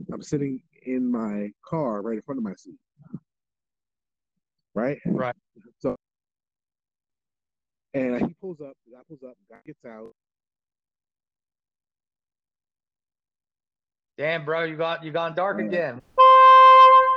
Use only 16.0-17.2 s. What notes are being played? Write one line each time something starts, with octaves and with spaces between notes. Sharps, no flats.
C5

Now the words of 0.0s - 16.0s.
I'm sitting in my car right in front of my seat. Right. Right. So, and he pulls up. The guy pulls up. The guy gets out. Damn, bro, you got you gone dark again.